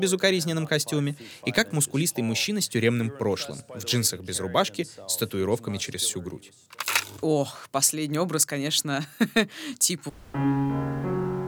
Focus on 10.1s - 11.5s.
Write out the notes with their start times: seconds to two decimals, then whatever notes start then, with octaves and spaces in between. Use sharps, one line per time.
10.34 C#3
10.69 D#2
11.04 F#3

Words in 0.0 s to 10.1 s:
безукоризненном костюме и как мускулистый мужчина с тюремным прошлым, в джинсах без рубашки, с татуировками через всю грудь. Ох, последний образ, конечно, типа